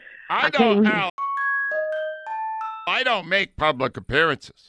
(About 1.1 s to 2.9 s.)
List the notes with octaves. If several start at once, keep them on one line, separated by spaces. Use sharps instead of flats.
C#6
G#6
D#5
G6
A5
E6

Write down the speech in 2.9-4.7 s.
I don't make public appearances.